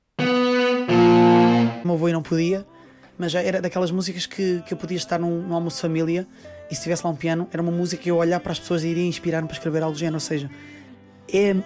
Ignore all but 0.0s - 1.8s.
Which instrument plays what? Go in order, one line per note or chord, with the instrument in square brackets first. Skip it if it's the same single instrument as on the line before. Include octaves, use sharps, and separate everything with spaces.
[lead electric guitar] B3
[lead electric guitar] A#2 [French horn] F3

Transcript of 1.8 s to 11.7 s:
meu avô e não podia, mas já era daquelas músicas que, que eu podia estar num, num almoço de família e se tivesse lá um piano, era uma música que eu olhar para as pessoas e iria inspirar-me para escrever algo do género, ou seja, é,